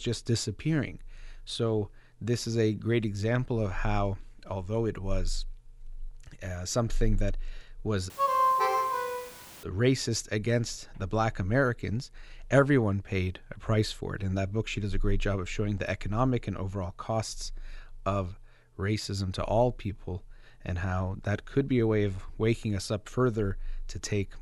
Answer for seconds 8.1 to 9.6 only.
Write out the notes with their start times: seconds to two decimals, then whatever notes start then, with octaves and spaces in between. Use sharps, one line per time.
8.19 C#5
8.27 C5
8.59 G4 A4 C5
8.92 B4